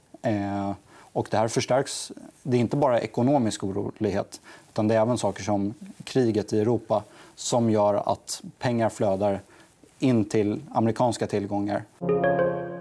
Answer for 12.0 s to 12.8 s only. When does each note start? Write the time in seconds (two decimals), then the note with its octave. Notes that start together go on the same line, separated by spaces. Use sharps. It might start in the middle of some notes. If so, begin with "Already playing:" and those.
Already playing: F2 C#3 F3
12.09 G#4
12.24 C#5
12.39 C5